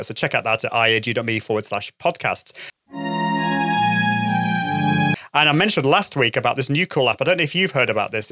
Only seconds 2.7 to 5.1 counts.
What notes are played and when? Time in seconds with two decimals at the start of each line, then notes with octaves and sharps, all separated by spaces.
2.93 E3 G#3 C#4 F4 A#5
3.36 G#5
3.80 A#2 F3 G#3
4.23 G5
4.66 G2 D3 F3 G#3 G#5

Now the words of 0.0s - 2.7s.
So check out that at iag.me forward slash podcasts.